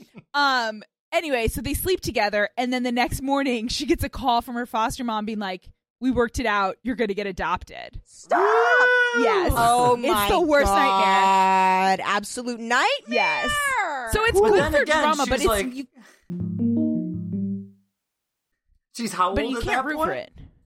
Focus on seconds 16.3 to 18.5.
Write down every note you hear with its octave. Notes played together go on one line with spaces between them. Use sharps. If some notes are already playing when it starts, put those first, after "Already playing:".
Already playing: F3
G#2
A#3
D#4
F3
G#2
G3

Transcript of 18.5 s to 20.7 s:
She's how old but you at can't that root for it.